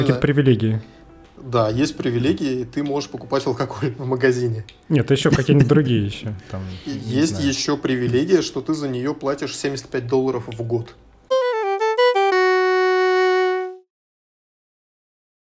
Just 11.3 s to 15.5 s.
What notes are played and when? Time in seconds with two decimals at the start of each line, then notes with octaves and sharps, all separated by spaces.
11.31 C5
11.42 B4
11.53 A4
11.63 G4
11.80 A4
11.98 B4
12.15 G4
12.32 F#4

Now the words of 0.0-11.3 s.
какие-то привилегии? Да, есть привилегии, и ты можешь покупать алкоголь в магазине. Нет, еще какие-нибудь другие еще. Там, не есть еще привилегия, что ты за нее платишь 75 долларов в год.